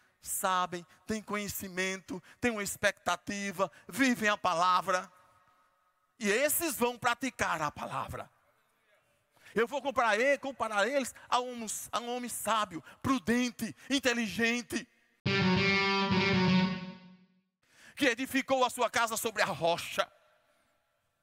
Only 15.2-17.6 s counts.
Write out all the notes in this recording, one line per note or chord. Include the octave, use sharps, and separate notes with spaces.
G3
F#3
G3
F#3
G3
F#3
F#3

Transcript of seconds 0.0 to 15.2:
sabem, têm conhecimento, têm uma expectativa, vivem a palavra. E esses vão praticar a palavra. Eu vou comparar, ele, comparar eles a um, a um homem sábio, prudente, inteligente,